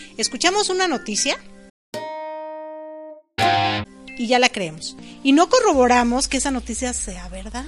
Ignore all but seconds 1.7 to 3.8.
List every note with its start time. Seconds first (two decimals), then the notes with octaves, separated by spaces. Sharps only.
1.94 D#4
3.39 G#2 F4 F5 G5